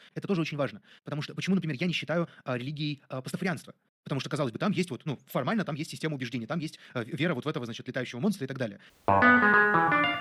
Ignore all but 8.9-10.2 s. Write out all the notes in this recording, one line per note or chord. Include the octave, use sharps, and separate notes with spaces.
G2
B3
G#3
G#3
E3
D4
F5